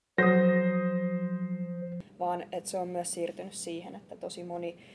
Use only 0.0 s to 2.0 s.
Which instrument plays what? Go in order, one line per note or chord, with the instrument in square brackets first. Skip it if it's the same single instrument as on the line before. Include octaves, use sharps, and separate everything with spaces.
[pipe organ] F3 [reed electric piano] F#3 [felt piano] C5 [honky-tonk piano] D#6 A#6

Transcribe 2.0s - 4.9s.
vaan että se on myös siirtynyt siihen, että tosi moni